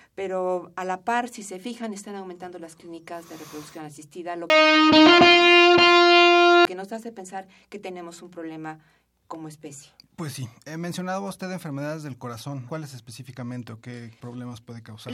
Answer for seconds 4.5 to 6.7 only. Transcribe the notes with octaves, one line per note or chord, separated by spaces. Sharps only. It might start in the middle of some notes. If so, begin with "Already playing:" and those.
Already playing: D#4
D#4
F4
F4
F4